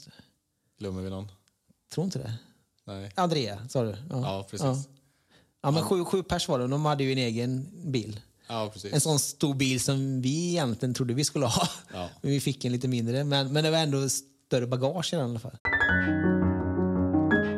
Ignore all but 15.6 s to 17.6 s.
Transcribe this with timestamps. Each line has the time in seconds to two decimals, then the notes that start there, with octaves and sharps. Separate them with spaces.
15.65 B6
15.73 A6
15.80 G#6
15.89 F#2 F#6
16.07 D#3
16.24 F#3
16.42 F#2
16.60 F#2
16.77 F#3
16.95 F#2
17.13 D#3
17.31 G#3 G#6